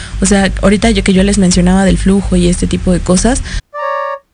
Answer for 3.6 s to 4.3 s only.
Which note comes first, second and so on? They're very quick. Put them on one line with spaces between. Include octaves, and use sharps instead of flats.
D5 A#5 C#5